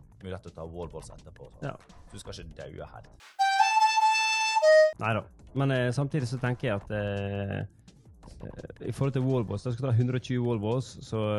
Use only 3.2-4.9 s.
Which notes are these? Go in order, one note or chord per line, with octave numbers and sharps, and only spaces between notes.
G5
A5
A5
A5
D#5